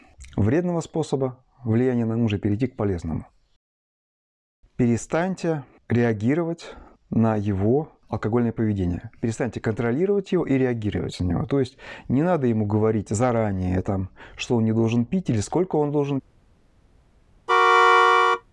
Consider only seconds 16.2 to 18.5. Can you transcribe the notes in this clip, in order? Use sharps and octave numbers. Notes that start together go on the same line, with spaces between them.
F#4 A#4 B5 D6